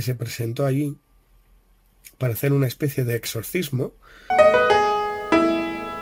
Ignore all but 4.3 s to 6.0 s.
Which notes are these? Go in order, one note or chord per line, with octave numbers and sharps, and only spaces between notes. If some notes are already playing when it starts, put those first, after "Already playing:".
Already playing: F#5
D#5
B4
G#4
E4